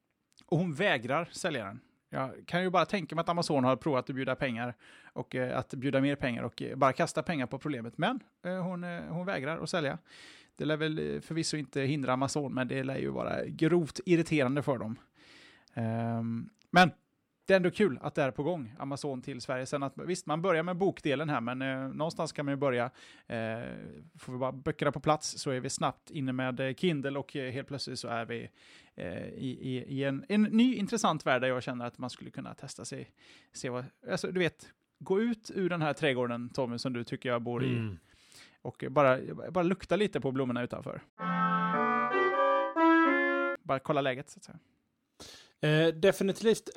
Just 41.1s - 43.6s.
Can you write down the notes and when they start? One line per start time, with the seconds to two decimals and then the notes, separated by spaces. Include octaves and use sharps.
41.20 D3 F3 A3 C4
41.73 D3 A#3 B3 D6
42.11 D3 B3 C#4 F#4 G4
42.32 C#4 E4 G4 D5
42.76 E4
43.05 C#4 F4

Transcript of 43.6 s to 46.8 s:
Bara kolla läget, så att säga. Eh, definitivt.